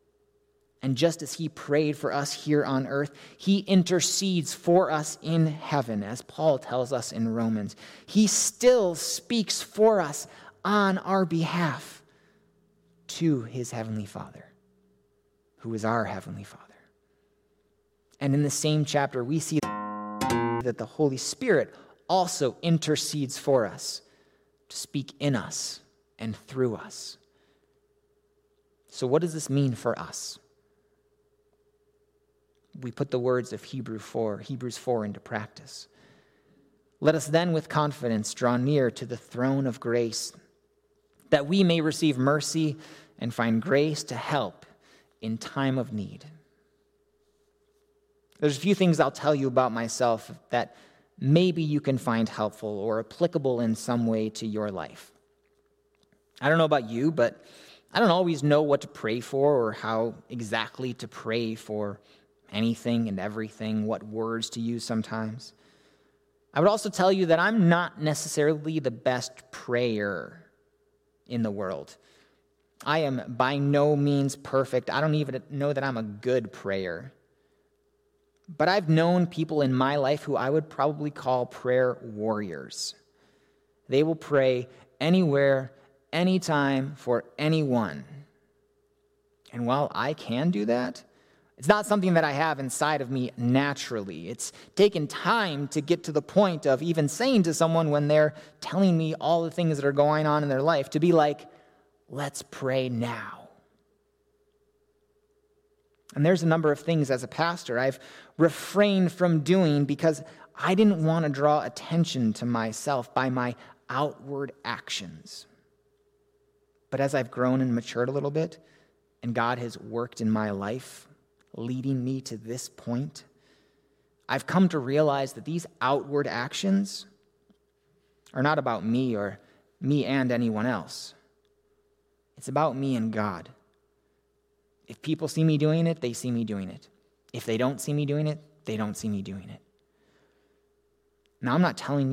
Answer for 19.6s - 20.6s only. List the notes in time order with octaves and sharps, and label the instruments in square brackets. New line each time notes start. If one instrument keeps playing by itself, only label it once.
[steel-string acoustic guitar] G#2
C3
A#2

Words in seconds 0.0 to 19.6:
And just as he prayed for us here on earth, he intercedes for us in heaven, as Paul tells us in Romans. He still speaks for us on our behalf to his heavenly Father, who is our heavenly Father. And in the same chapter, we see